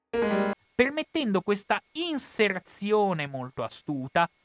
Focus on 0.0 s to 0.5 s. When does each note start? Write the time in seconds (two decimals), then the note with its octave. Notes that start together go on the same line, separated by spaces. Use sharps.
0.13 A#3
0.22 G#3
0.31 G3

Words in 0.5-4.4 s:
permettendo questa inserzione molto astuta,